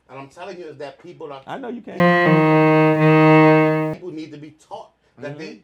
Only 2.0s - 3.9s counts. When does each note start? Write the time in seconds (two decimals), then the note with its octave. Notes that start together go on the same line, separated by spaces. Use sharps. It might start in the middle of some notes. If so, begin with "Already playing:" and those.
Already playing: F3
2.25 D#3
2.98 D#3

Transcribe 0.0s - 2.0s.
And I'm telling you is that people are. I know you can't.